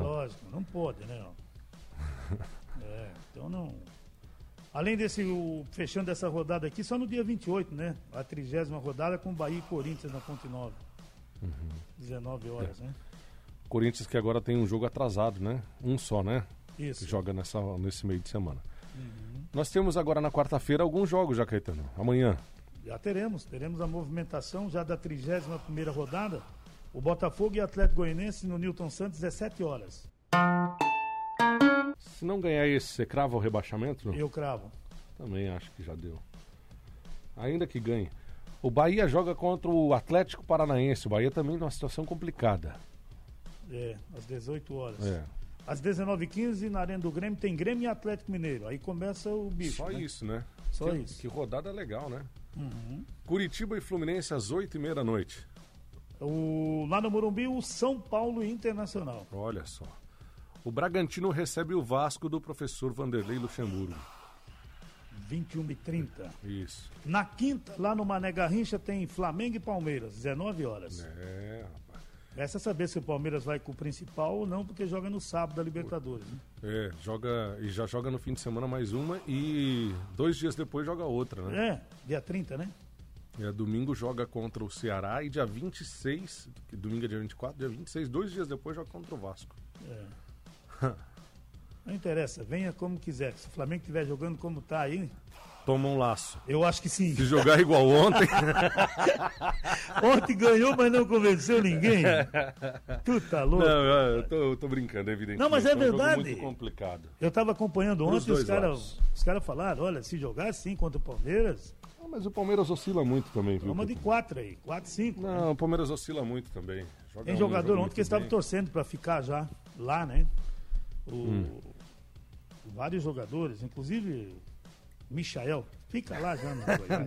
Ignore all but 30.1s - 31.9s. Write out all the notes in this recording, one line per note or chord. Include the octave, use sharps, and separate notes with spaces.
F3
A5
A#3
C#4